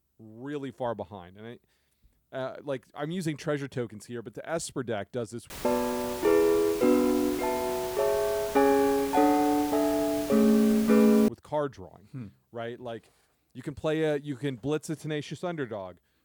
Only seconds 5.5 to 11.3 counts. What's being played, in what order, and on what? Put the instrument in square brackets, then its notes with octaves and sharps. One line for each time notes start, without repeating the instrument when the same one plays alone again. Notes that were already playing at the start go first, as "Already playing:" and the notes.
[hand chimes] B3 F#4 B4 D5 A5
E4 G#4 B4
B3 D4 F#4 B4
F#4 B4 E5 A5
G#4 C#5 E5 A5
C#4 G#4 C#5 G#5
D4 A4 C#5 F#5 A5
D4 A4 E5 G#5
A3 C#4 G#4 C#5
A3 C#4 G#4 B4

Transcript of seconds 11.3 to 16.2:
with card drawing, right? Like you can play a, you can blitz a tenacious underdog,